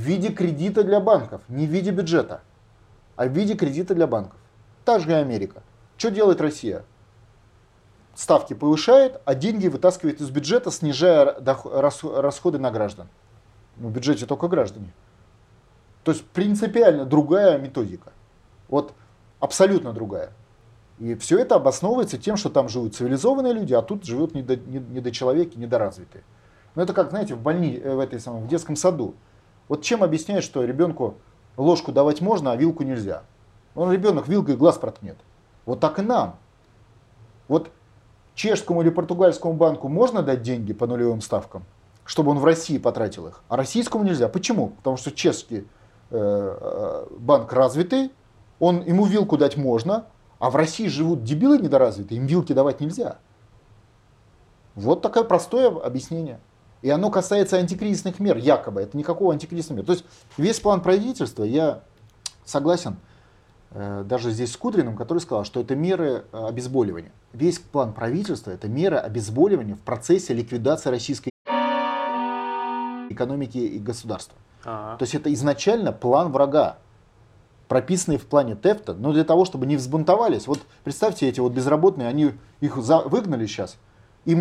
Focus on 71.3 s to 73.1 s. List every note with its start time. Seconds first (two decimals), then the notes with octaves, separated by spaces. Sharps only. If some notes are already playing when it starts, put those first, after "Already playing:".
71.49 B3 C#4 D5 A#5
72.13 B3 G4